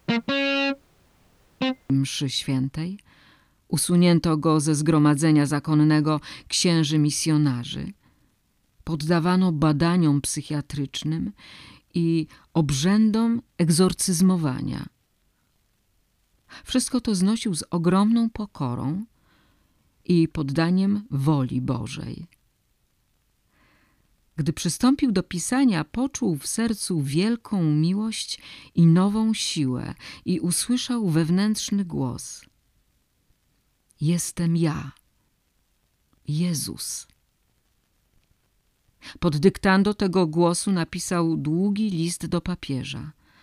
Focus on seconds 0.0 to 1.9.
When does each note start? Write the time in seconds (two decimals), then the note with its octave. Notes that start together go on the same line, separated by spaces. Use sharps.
0.09 A#3
0.29 C#4
1.62 C4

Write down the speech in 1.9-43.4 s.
mszy świętej. Usunięto go ze zgromadzenia zakonnego księży misjonarzy. Poddawano badaniom psychiatrycznym i obrzędom egzorcyzmowania. Wszystko to znosił z ogromną pokorą i poddaniem woli Bożej. Gdy przystąpił do pisania, poczuł w sercu wielką miłość i nową siłę i usłyszał wewnętrzny głos. Jestem ja, Jezus. Pod dyktando tego głosu napisał długi list do papieża.